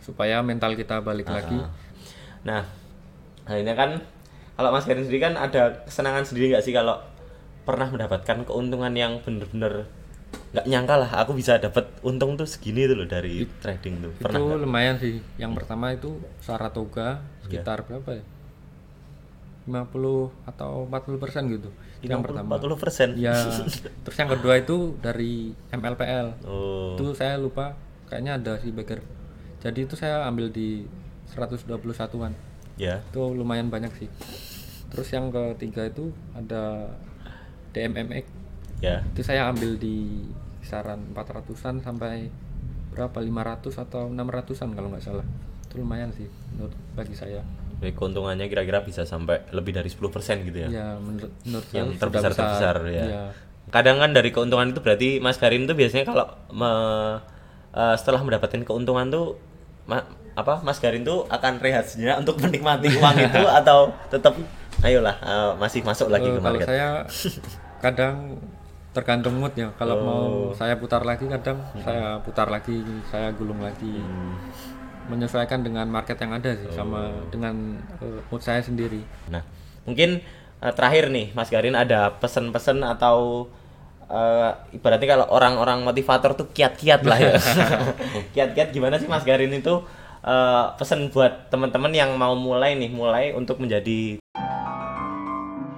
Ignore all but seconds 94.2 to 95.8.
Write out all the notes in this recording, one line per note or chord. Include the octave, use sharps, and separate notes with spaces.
C2 C3 E3 G5 A5
G#5 A#5
C#6 D#6
C#6 D#6
G2 D3 C6 D6
B5 C#6
C6 D6
C#3 E3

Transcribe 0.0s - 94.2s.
supaya mental kita balik lagi Ah. Nah, akhirnya kan kalau Mas Garin sendiri kan ada kesenangan sendiri nggak sih kalau pernah mendapatkan keuntungan yang bener-bener nggak nyangka lah aku bisa dapat untung tuh segini tuh loh dari trading tuh. Pernah itu nggak? lumayan sih yang pertama itu Saratoga sekitar berapa ya 50 atau 40 persen gitu. Itu yang pertama. 40 persen. ya terus yang kedua itu dari MLPL Oh. itu saya lupa kayaknya ada si Baker jadi itu saya ambil di 121-an Ya. itu lumayan banyak sih. Terus yang ketiga itu ada DMMX Ya. itu saya ambil di kisaran 400-an sampai berapa 500 atau 600-an kalau nggak salah. Itu lumayan sih menurut bagi saya Jadi keuntungannya kira-kira bisa sampai lebih dari 10% gitu ya. ya menurut menurut Yang terbesar besar. terbesar ya. Iya. Kadang kan dari keuntungan itu berarti Mas Karin tuh biasanya kalau me- eh, setelah mendapatkan keuntungan tuh ma- apa Mas Garin tuh akan rehat sejenak untuk menikmati uang itu atau tetap ayolah eh, masih masuk lagi Eh, ke kalau market. saya kadang tergantung mood ya kalau mau Oh. saya putar lagi kadang saya putar lagi saya gulung lagi Hmm. Menyesuaikan dengan market yang ada sih Oh. sama dengan eh, mood saya sendiri Nah, mungkin eh, terakhir nih Mas Garin ada pesan-pesan atau eh, ibaratnya kalau orang-orang motivator tuh kiat-kiat lah ya. kiat-kiat gimana sih Mas Garin itu eh, pesan buat teman-teman yang mau mulai nih, mulai untuk menjadi